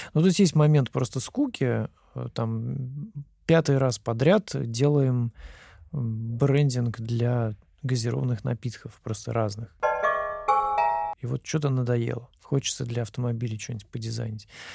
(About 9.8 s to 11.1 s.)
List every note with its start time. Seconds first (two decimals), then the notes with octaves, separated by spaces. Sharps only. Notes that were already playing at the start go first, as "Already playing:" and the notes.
9.83 B4 D5 D#5 G5 A5 C6
10.03 G#4 D#5 E5 C#6 D6
10.48 G#4 C5 G#5 C#6 E6
10.78 E5 G#5 A#5